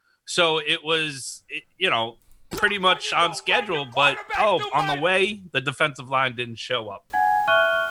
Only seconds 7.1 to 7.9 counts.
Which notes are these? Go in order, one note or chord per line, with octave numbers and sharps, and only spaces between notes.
F#5 G#5 G#6
E5 C#6 F6 F#6 D#7 G7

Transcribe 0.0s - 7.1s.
So it was, it, you know, pretty much on schedule, but oh, on the way, the defensive line didn't show up.